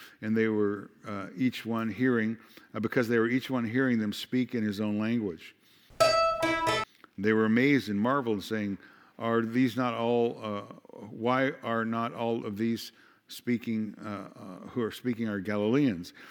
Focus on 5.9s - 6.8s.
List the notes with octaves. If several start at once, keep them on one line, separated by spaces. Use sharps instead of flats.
E5
E4
A3 A4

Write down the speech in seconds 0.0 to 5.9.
and they were uh, each one hearing, uh, because they were each one hearing them speak in his own language.